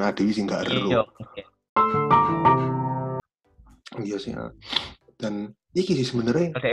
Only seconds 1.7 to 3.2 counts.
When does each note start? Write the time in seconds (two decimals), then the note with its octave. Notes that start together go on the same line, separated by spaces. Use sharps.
1.76 A3 C6 E6
1.94 D3
2.11 G1 A#5 D6
2.28 E3
2.45 C3 A#5 D6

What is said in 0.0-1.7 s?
ada sih nggak Iya. eru.